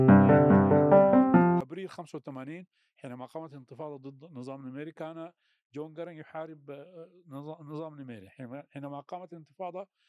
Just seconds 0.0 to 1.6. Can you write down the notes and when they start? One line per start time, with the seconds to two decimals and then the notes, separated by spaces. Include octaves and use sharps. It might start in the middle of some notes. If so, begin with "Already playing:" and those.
Already playing: C3
0.08 G2
0.29 D3
0.50 G2
0.71 D3
0.91 G3
1.13 C4
1.34 F3